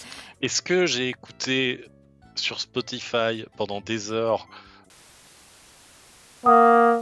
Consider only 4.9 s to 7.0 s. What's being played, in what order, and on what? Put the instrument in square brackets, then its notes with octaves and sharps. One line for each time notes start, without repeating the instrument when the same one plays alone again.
[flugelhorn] A#3 [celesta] F#5 D#6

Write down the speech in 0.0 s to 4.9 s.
Est-ce que j'ai écouté sur Spotify pendant des heures